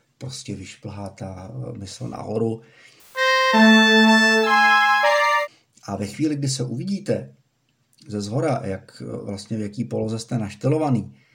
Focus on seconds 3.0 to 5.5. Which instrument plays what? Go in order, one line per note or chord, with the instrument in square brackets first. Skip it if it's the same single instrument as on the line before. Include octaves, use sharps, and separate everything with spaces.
[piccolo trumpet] C5 [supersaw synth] A#6
[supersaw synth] A3 [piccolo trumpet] A5
[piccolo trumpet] A5
[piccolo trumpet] G#5 [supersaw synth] C6 E6
[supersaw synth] D5 A#5 C7